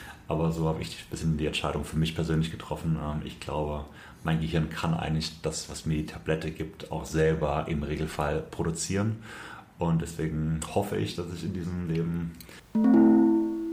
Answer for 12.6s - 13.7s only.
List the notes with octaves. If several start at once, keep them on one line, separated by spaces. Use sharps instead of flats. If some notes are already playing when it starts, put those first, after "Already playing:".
A3
C4
E4